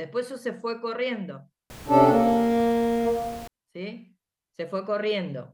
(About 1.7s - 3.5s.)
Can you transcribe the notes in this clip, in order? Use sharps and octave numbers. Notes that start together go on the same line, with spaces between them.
C3 C#4 D4 A4
A#3